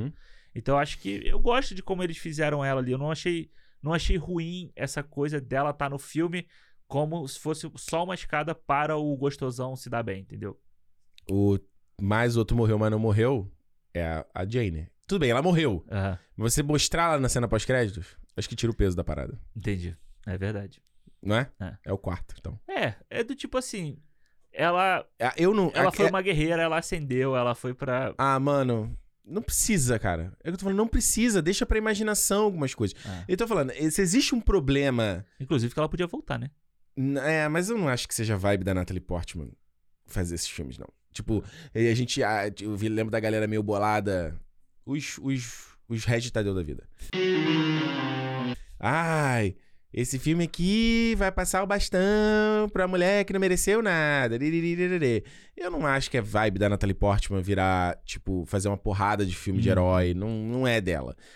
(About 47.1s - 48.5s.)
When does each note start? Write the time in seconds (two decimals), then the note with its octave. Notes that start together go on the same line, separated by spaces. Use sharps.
47.14 F#3
47.34 D#3
47.46 E3
47.56 D#3
47.77 C#3
47.97 C3
48.38 B2